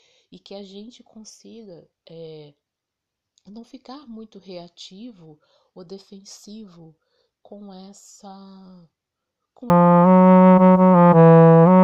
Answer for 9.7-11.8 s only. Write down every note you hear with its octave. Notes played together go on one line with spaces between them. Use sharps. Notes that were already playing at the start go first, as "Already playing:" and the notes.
Already playing: F3
F#3
F#3
F#3
F3
E3
F#3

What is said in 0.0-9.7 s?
E que a gente consiga é, não ficar muito reativo ou defensivo com essa com